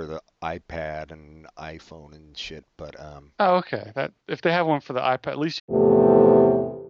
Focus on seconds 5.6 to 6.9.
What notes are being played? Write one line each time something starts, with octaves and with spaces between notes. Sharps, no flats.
E2 A2 C3 F3 A3 G4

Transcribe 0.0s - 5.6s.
the iPad and iPhone and shit, but um, Oh, okay. That if they have one for the iPad, at least